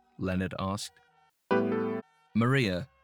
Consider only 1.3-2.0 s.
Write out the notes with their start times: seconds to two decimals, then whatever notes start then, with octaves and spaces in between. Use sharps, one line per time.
1.51 A2 G3 B3 G4 B4
1.72 A4